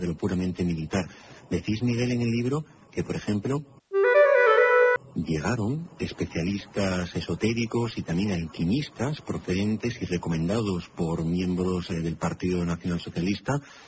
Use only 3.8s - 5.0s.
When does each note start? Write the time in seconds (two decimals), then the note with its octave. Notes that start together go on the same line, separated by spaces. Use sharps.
3.93 G4
4.04 B4
4.14 D5
4.25 C#5
4.35 B4
4.47 A4
4.58 B4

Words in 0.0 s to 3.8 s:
de lo puramente militar. Decís, Miguel, en el libro que, por ejemplo,